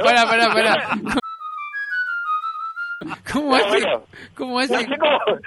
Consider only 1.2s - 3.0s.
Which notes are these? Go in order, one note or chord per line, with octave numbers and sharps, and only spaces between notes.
E6
D#6
D#6
D6
G#6
F#6
F6
D#6
E6
D#6
E6
F6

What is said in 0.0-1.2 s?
¿no? Pará, pará, pará.